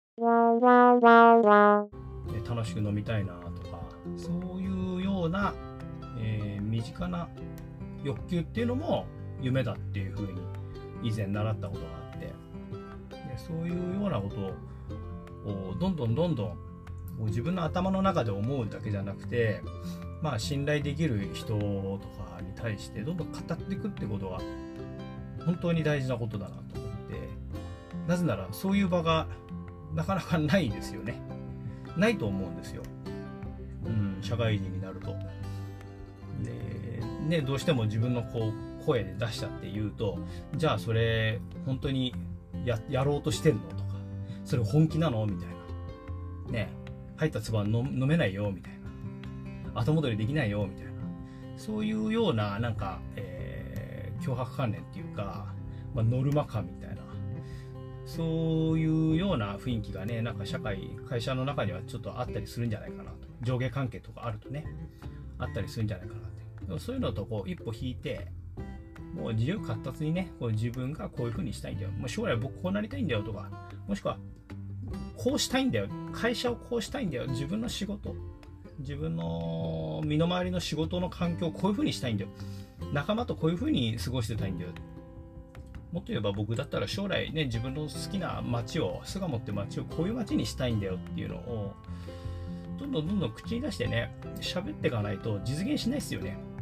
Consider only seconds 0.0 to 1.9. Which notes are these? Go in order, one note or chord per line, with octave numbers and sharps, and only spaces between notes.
A#3
B3
A#3
G#3